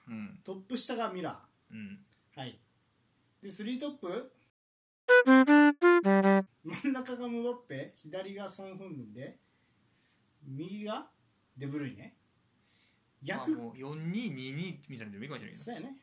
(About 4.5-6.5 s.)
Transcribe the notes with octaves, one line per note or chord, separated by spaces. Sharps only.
B4
C4
D4
F4
G3
G3